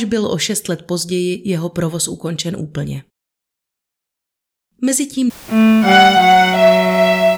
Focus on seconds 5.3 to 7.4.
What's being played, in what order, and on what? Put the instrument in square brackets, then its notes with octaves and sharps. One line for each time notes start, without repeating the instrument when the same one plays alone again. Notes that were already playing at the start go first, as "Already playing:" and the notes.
[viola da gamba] A3
[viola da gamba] G3 [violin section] F#5
[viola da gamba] F#3 [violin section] F#5
[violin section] E5
E5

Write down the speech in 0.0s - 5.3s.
byl o šest let později jeho provoz ukončen úplně. Mezitím